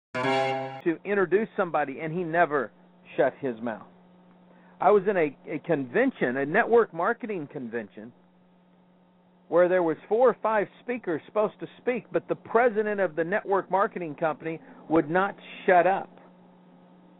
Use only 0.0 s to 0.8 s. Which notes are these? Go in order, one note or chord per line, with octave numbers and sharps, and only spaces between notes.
B2
C3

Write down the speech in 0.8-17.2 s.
to introduce somebody and he never shut his mouth. I was in a, a convention, a network marketing convention, where there was four or five speakers supposed to speak, but the president of the network marketing company would not shut up.